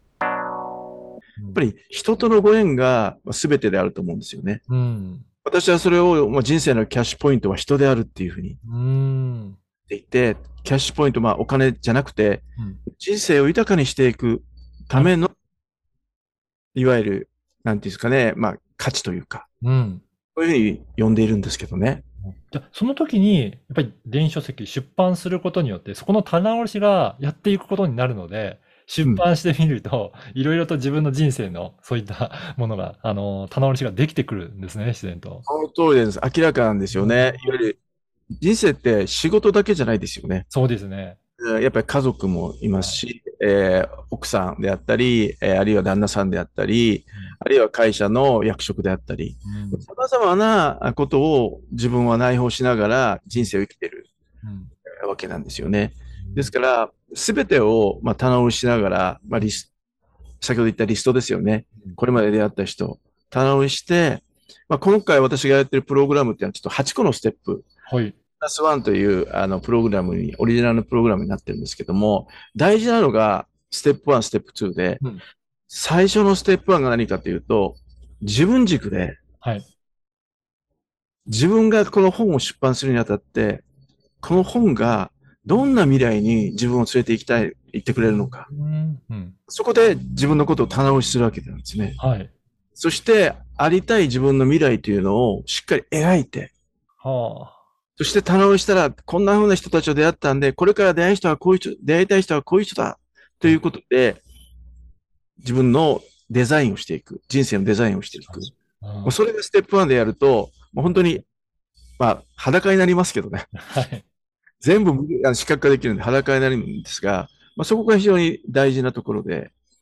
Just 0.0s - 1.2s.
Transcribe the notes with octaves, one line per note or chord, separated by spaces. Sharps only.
B2 F#3 D4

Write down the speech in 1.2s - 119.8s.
ややっぱり人とのご縁が全てであると思うんですよね。うん。私はそれを、まあ、人生のキャッシュポイントは人であるっていうふうにうーん。って言って、キャッシュポイント、まあお金じゃなくて、うん人生を豊かにしていくための、いわゆる、なんていうんですかね、まあ価値というか、うん。こういうふうに呼んでいるんですけどね。じゃあその時に、やっぱり電子書籍出版することによって、そこの棚卸しがやっていくことになるので、出版してみると、いろいろと自分の人生のそういったものが、あの、棚卸しができてくるんですね、自然と。その通りです。明らかなんですよね。いわゆる、人生って仕事だけじゃないですよね。そうですね。えーやっぱり家族もいますし、えー奥さんであったり、えーあるいは旦那さんであったり、あるいは会社の役職であったり、うん。様々なことを自分は内包しながら人生を生きているうんわけなんですよね。ですから、すべてを、まあ、棚卸ししながら、まあ、リス先ほど言ったリストですよねうん。これまで出会った人、棚卸しして、まあ、今回私がやってるプログラムっていうのはちょっと8個のステップ、はい。プラスワンという、あの、プログラムに、オリジナルのプログラムになってるんですけども、大事なのが、ステップ1、ステップ2で、うん 最初のステップ1が何かというと、自分軸で、はい。自分がこの本を出版するにあたって、この本がどんな未来に自分を連れて行きたい、行ってくれるのか。うん。うん。そこで自分のことを棚押しするわけなんですね。はい。そして、ありたい自分の未来というのをしっかり描いて、はあ。そして棚押ししたら、こんな風な人たちと出会ったんで、これから出会い人はこういう人、出会いたい人はこういう人だ。ということで、自分のデザインをしていく。人生のデザインをしていく。もうそれがステップ1でやると、もう本当に、まあ、裸になりますけどね。はい。全部あの視覚化できるんで裸になるんですが、まあ、そこが非常に大事なところで、